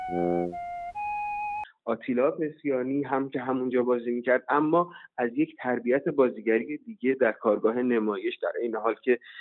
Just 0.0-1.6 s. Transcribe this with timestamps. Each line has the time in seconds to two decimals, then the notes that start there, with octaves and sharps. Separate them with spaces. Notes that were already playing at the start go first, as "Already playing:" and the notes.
Already playing: F#5
0.10 F2
0.52 F5
0.95 G#5